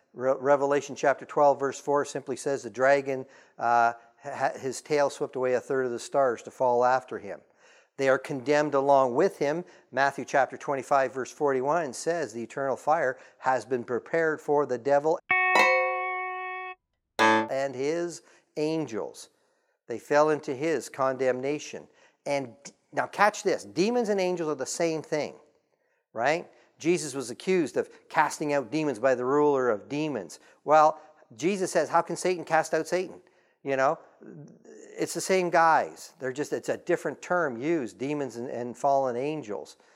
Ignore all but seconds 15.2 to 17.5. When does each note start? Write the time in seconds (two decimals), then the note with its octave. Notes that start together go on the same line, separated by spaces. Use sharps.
15.31 F#4
15.55 C5 B5
17.19 A2 D4